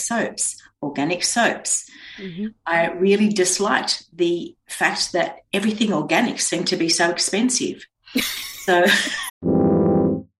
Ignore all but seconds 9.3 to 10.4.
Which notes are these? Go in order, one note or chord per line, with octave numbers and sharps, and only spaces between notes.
F2 G#2 E3 G3 A#3 C4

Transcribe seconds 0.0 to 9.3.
soaps, organic soaps. Mm-hmm. I really disliked the fact that everything organic seemed to be so expensive. so,